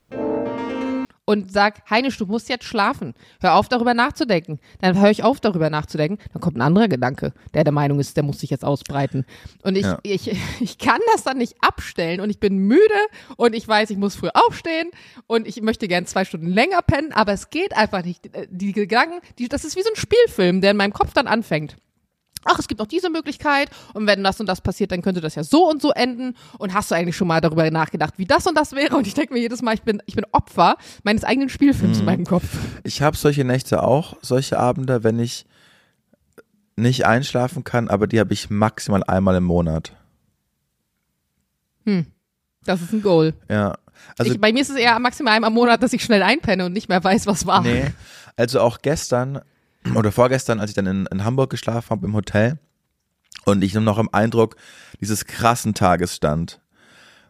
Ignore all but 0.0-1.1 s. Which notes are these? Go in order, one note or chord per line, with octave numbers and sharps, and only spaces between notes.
C2 A#2 A3 C4 D#4
A#3
A#3
C4
C4